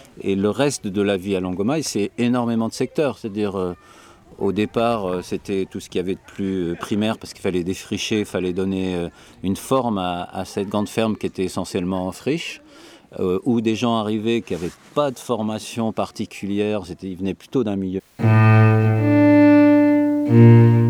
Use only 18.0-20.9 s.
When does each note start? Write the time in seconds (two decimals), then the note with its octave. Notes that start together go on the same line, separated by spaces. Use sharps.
18.20 A2
19.00 D4
20.27 A#2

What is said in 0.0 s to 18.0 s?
et le reste de la vie à Longomaille, c'est énormément de secteurs. C'est-à-dire, euh, au départ, c'était tout ce qu'il y avait de plus primaire, parce qu'il fallait défricher, il fallait donner une forme à, à cette grande ferme qui était essentiellement en friche, où des gens arrivaient qui n'avaient pas de formation particulière, ils venaient plutôt d'un milieu